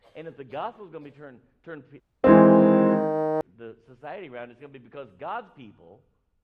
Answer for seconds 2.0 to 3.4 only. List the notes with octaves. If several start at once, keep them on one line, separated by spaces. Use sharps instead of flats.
D#3 E3 G#3 C4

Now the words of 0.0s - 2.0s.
And if the gospel is going to be turned, turned